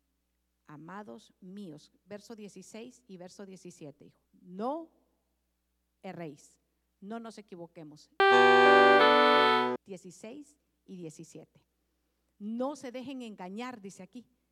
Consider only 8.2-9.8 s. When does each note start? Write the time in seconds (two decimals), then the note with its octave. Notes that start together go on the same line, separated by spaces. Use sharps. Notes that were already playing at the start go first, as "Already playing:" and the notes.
Already playing: G4
8.31 B2
8.66 D4
9.00 B3 A4
9.35 B2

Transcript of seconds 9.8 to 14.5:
16 y 17. No se dejen engañar, dice aquí.